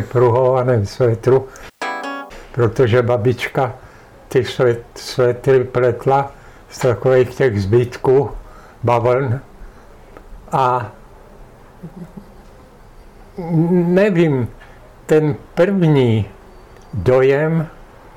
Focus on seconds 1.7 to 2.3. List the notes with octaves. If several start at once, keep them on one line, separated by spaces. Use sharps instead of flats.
C#3 G3 B3 E4
C#4